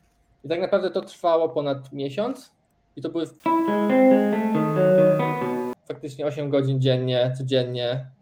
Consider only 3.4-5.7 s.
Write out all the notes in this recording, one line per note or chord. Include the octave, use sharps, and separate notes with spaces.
E4
G#3
C4
G#3
A3
D#3
F#3
D#3
B3
B2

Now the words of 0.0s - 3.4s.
I tak naprawdę to trwało ponad miesiąc i to były